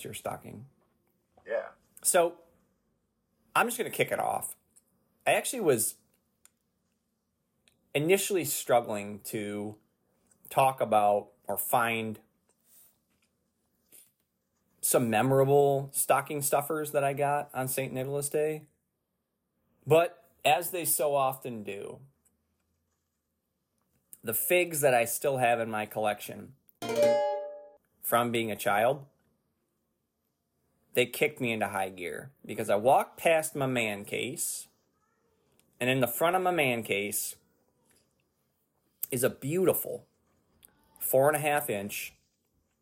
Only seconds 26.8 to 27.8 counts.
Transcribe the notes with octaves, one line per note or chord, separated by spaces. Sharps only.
F4
A#4
D5
G#4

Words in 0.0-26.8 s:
your stocking. Yeah. So I'm just going to kick it off. I actually was initially struggling to talk about or find some memorable stocking stuffers that I got on St. Nicholas Day. But as they so often do, the figs that I still have in my collection